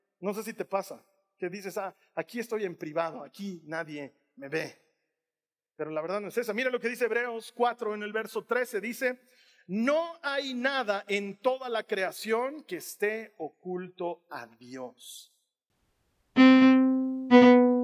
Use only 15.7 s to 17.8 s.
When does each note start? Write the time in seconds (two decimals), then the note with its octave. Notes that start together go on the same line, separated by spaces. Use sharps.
16.37 C4
17.31 B3